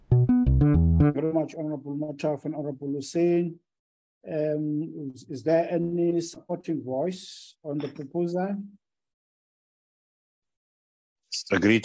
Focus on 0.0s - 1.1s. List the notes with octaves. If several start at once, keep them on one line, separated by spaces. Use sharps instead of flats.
B2
B3
C2
D3
E2
D3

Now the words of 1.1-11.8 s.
very much, Honorable Mataf and Honorable Hussein. Um, is, there any supporting voice on the proposal? Agreed,